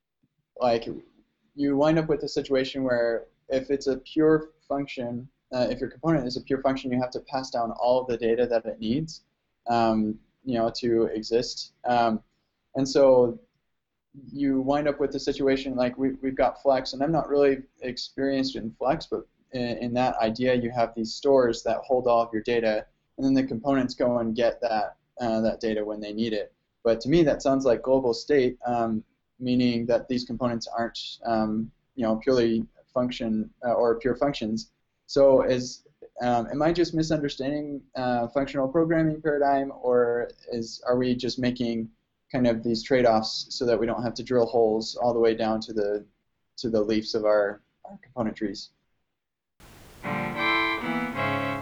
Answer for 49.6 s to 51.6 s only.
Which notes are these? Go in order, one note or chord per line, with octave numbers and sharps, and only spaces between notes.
A#2 D3 F3 G3
E4 A4 G5 C6 D6
E3 A#3 B3 E4
G#2 C#3 C#4 C5 E5